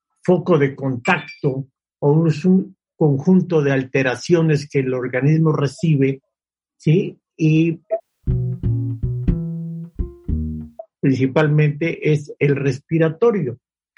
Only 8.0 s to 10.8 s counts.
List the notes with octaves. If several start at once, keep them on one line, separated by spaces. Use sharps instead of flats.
B2 F3
A#2 C#4
B2
E3 F4
F4
D#2 D#3